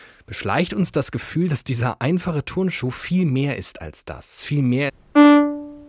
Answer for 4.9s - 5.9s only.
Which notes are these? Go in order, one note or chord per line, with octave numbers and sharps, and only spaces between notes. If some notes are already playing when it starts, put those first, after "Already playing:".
D4